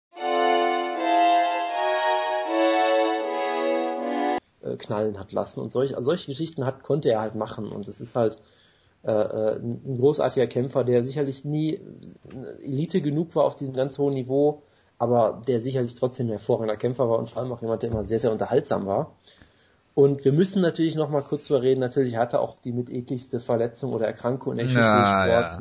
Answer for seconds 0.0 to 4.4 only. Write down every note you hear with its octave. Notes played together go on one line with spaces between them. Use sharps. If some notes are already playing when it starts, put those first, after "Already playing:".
C4 F4 A4 D5 F#5
E4 G#4 C5 F5 A5
F#4 A#4 D#5 G#5
E4 A4 C#5 F#5
B3 E4 G#4 C#5
B3 D4 F4 G#4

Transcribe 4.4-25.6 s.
äh, knallen hat lassen und solch, also solche Geschichten hat, konnte er halt machen und es ist halt äh, äh, ein großartiger Kämpfer, der sicherlich nie äh, Elite genug war auf diesem ganz hohen Niveau, aber der sicherlich trotzdem ein hervorragender Kämpfer war und vor allem auch jemand, der immer sehr, sehr unterhaltsam war. Und wir müssen natürlich noch mal kurz drüber reden, natürlich hat er auch die mit ekligste Verletzung oder Erkrankung in der Geschichte des Sports ja.